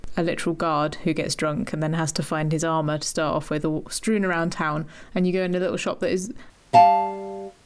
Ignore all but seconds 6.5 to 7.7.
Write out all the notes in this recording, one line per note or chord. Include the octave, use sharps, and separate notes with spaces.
G3 F5 A5